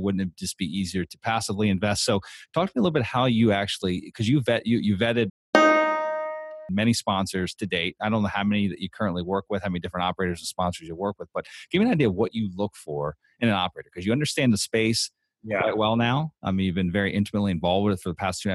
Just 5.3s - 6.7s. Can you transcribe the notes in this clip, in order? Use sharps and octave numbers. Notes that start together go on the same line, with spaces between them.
D#4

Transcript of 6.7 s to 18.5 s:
many sponsors to date. I don't know how many that you currently work with, how many different operators and sponsors you work with, but give me an idea of what you look for in an operator because you understand the space yeah. quite well now. I mean, you've been very intimately involved with it for the past two and a